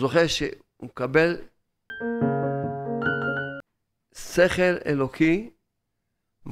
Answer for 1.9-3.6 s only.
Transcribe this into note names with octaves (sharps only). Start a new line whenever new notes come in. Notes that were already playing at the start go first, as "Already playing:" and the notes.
Already playing: G6
A#3
C#3
C#4
C#3
A#3
F6
C#3 F#6
F6
C#4
F#6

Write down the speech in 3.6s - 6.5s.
שכל אלוקי, הוא